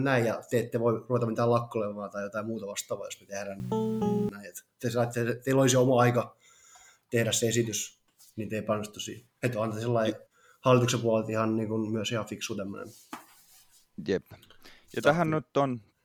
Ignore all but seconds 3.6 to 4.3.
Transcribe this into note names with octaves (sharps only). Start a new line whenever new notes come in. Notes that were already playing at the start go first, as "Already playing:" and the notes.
Already playing: B2 F#3
A3 A4
B2 F#3 G#3 G#4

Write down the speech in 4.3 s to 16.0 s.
näin. Että te saatte, te, teillä olisi oma aika tehdä se esitys, niin ei panostu siihen. Että on sellainen hallituksen puolelta ihan niin kuin myös ihan fiksu tämmöinen. Jep. Ja tähän nyt on